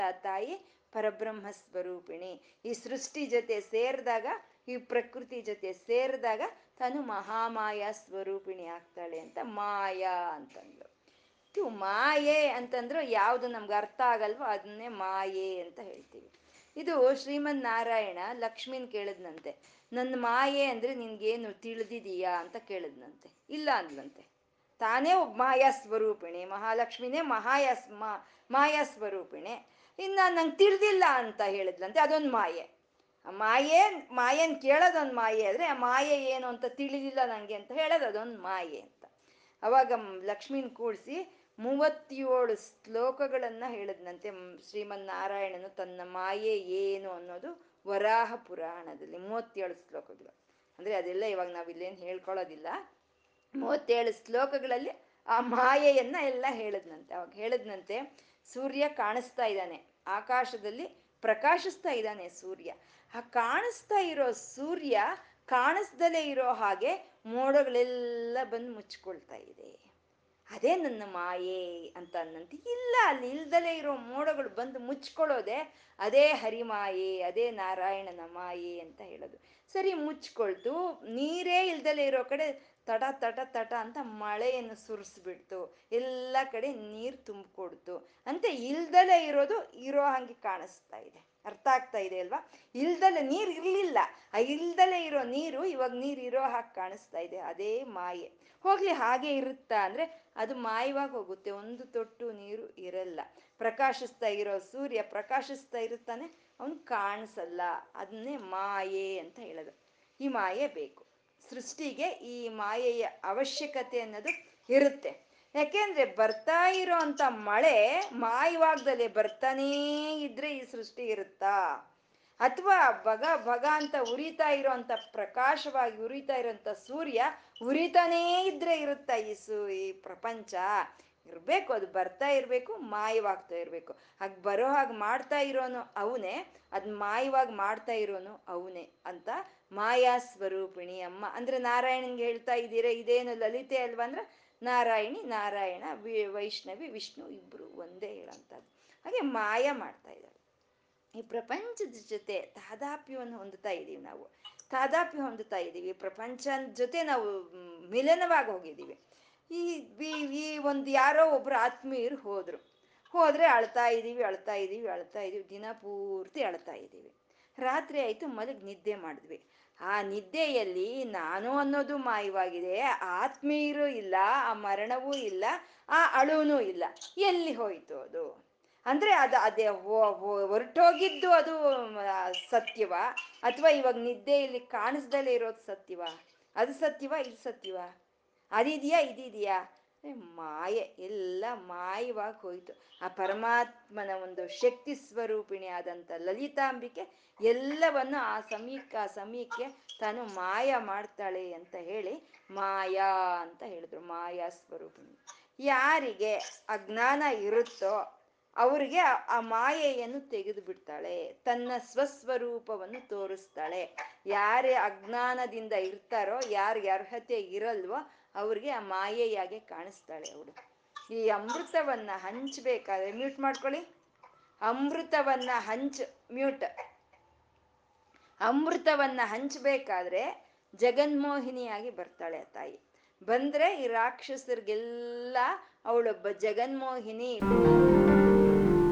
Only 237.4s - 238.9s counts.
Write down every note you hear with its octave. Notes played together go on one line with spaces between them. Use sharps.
G3
F3 A#3
D#3
F4
C4
G3
D4
G3 D4
A#3
D3
F3